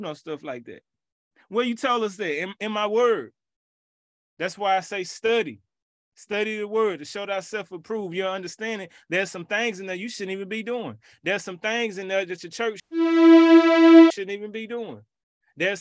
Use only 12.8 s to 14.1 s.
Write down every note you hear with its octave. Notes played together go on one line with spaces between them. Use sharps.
E4